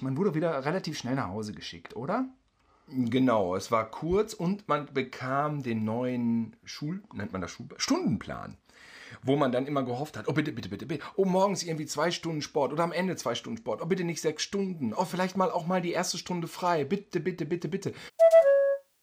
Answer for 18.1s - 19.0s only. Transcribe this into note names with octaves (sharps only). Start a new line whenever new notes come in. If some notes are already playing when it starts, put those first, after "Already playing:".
E5
E5
C#5